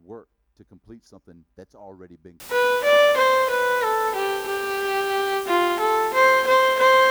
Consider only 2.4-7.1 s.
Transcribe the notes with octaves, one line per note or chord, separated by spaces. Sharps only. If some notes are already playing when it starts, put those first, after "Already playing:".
B4
D5
C5
B4
A4
G4
G4
F4
A4
C5
C5
C5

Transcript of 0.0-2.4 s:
work to complete something that's already been